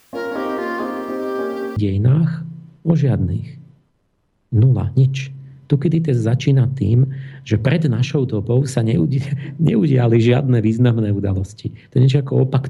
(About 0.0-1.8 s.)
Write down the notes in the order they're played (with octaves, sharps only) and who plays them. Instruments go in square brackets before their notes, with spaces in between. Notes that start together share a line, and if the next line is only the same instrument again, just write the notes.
[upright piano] C#4 F4 [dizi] A#4
[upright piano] C#4
[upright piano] C4 D#4 [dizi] G4
[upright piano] A#3 C#4 [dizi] F4
[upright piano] C4 D#4 [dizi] G4 G#4
[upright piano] C4 D#4
A#3 C#4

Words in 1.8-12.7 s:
dejinách? O žiadnych. Nula, nič. Tukidides začína tým, že pred našou dobou sa neudiali žiadne významné udalosti. To je niečo ako opak